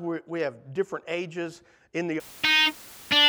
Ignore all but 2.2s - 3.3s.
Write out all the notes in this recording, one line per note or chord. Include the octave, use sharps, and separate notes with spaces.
D#4
D4